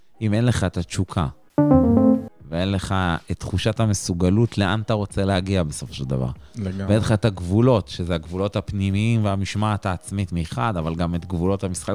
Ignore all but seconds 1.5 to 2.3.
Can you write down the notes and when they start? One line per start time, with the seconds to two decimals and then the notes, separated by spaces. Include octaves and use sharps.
1.58 D3 D4
1.71 E2 C4
1.84 A#3
1.89 G2
1.97 A3 C4